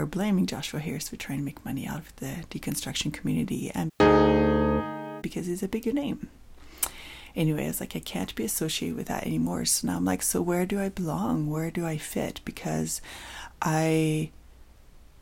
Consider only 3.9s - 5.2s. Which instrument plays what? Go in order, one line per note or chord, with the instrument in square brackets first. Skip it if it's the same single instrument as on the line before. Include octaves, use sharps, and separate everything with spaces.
[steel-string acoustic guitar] D2 [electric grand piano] D#4 G#4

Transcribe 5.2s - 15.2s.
because he's a bigger name. Anyway, I was like, I can't be associated with that anymore. So now I'm like, so where do I belong? Where do I fit? Because I